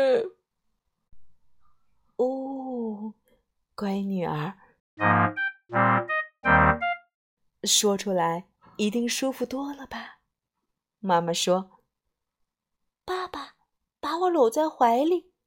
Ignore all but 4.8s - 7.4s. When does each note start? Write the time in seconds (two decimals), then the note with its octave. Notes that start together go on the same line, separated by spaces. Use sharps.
5.00 G#2 F3 A#3 D#5
5.36 G5
5.72 A#2 G3 C4
6.09 D#5
6.45 D#2 D#3 G3 C4 G5
6.81 F5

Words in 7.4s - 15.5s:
说出来一定舒服多了吧？妈妈说。爸爸把我搂在怀里，